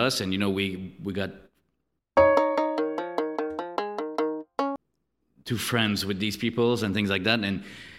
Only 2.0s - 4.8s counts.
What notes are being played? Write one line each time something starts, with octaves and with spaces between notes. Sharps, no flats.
D#4 C#5
D#4
D#4
D#3
F3
D#3
D#3
F3
G#3
D#3
D#3
C#4